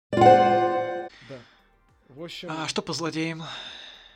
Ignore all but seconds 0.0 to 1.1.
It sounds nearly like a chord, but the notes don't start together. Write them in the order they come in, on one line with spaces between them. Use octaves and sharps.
D5 F4 F#5 C5